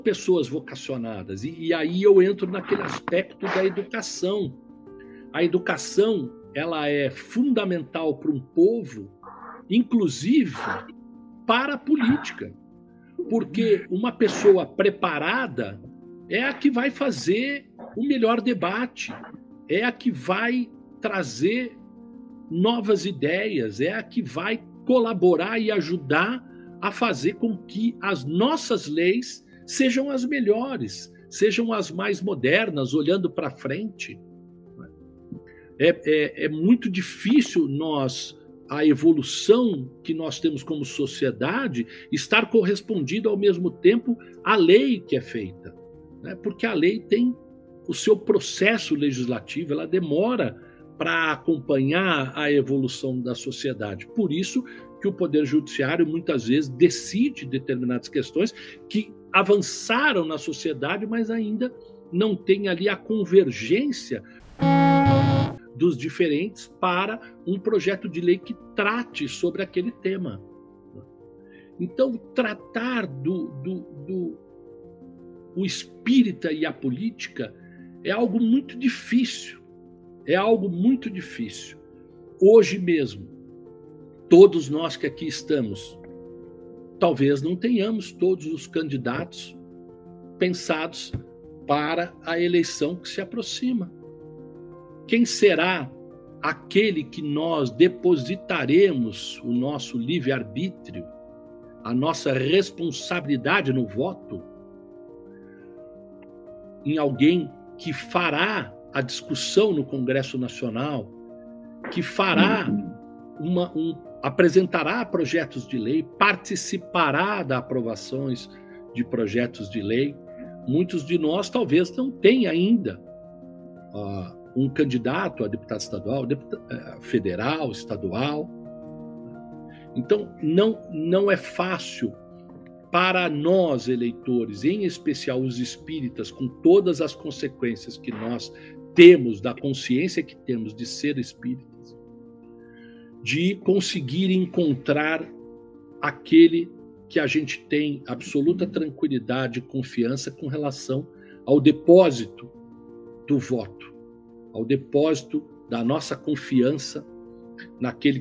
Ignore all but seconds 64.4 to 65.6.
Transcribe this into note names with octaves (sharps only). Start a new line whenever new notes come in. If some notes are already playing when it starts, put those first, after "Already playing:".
E3 C#4
G#2 B2 D#3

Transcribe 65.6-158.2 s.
dos diferentes para um projeto de lei que trate sobre aquele tema. Então, tratar do, do, do o espírita e a política é algo muito difícil. É algo muito difícil. Hoje mesmo, todos nós que aqui estamos, talvez não tenhamos todos os candidatos pensados para a eleição que se aproxima. Quem será aquele que nós depositaremos o nosso livre-arbítrio, a nossa responsabilidade no voto? Em alguém que fará a discussão no Congresso Nacional, que fará uma, um, apresentará projetos de lei, participará da aprovações de projetos de lei. Muitos de nós talvez não tenham ainda uh, um candidato a deputado estadual, deputado, eh, federal, estadual. Então, não, não é fácil para nós, eleitores, em especial os espíritas, com todas as consequências que nós temos, da consciência que temos de ser espíritas, de conseguir encontrar aquele que a gente tem absoluta tranquilidade e confiança com relação ao depósito do voto, ao depósito da nossa confiança naquele